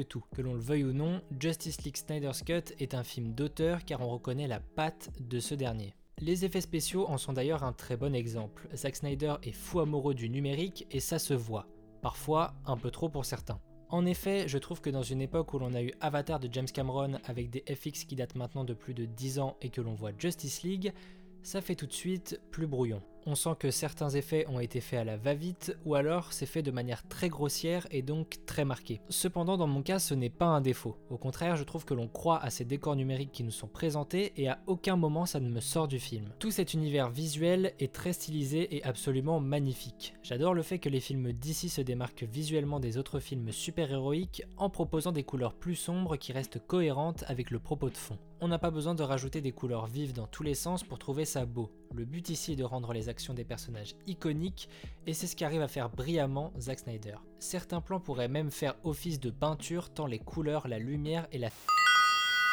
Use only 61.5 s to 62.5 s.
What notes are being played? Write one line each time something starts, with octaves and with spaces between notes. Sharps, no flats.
D#6
B6
F#6
D#6